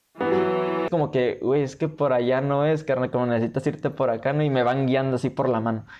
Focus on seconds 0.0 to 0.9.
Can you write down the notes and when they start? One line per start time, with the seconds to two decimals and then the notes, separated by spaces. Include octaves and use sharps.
0.21 E3 B3
0.32 F#3